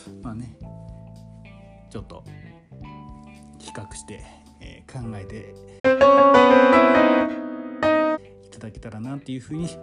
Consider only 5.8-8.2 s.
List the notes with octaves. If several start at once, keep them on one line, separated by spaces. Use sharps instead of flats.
C4 C5
C#4 C#5
C#4 C#5
B3 B4
C4 C5
E4 E5
D#4 D#5
D#4 D#5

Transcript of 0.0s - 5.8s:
まあねちょっと比較して、えー、考えて